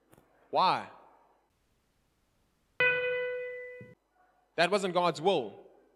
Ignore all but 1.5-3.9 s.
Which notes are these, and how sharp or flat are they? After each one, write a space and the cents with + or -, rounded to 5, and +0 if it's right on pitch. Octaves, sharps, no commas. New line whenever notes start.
B4 +10